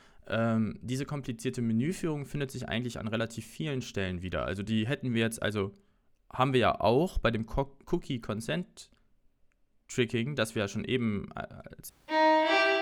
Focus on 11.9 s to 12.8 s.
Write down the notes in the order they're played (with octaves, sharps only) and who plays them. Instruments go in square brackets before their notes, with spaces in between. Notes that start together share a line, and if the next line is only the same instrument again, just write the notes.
[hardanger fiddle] D#4
E4 G4